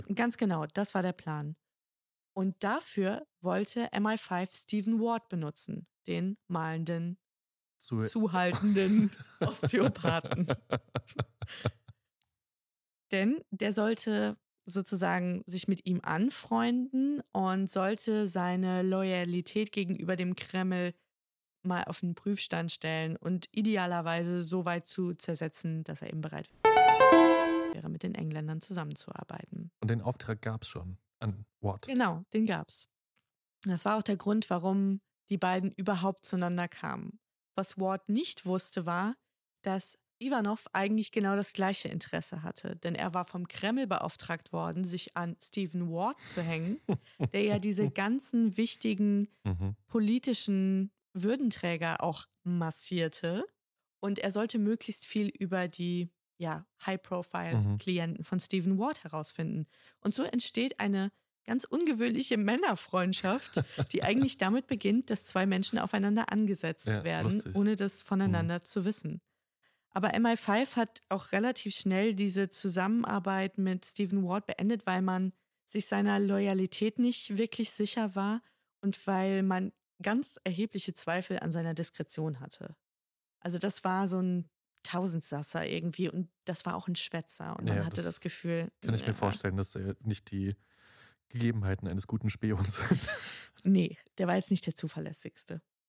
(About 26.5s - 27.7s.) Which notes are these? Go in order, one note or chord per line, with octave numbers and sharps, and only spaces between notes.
A4
F#5
A5
C5
E4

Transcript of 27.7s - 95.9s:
wäre, mit den Engländern zusammenzuarbeiten. Und den Auftrag gab es schon an Watt. Genau, den gab es. Das war auch der Grund, warum die beiden überhaupt zueinander kamen. Was Ward nicht wusste, war, dass Ivanov eigentlich genau das gleiche Interesse hatte, denn er war vom Kreml beauftragt worden, sich an Stephen Ward zu hängen, der ja diese ganzen wichtigen mhm. politischen Würdenträger auch massierte. Und er sollte möglichst viel über die ja, High-Profile-Klienten mhm. von Stephen Ward herausfinden. Und so entsteht eine ganz ungewöhnliche Männerfreundschaft, die eigentlich damit beginnt, dass zwei Menschen aufeinander angesetzt ja, werden, lustig. ohne das voneinander mhm. zu wissen. Aber MI5 hat auch relativ schnell diese Zusammenarbeit mit Stephen Ward beendet, weil man sich seiner Loyalität nicht wirklich sicher war und weil man ganz erhebliche Zweifel an seiner Diskretion hatte. Also das war so ein Tausendsasser irgendwie und das war auch ein Schwätzer und man ja, hatte das, das, Gefühl. Kann ich mir vorstellen, dass er nicht die Gegebenheiten eines guten Spions sind. nee, der war jetzt nicht der zuverlässigste.